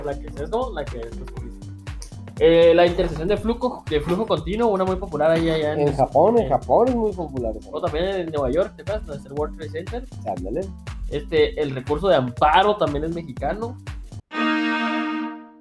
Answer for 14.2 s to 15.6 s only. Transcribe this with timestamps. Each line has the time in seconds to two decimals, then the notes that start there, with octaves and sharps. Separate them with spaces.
14.34 A#3 D#4